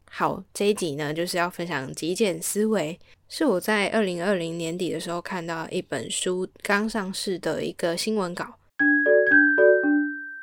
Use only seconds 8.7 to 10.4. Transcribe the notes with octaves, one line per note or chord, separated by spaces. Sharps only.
D4 G#6
F#4 A4 D5
G#6
D4 G6
F#4 A4 D5
D4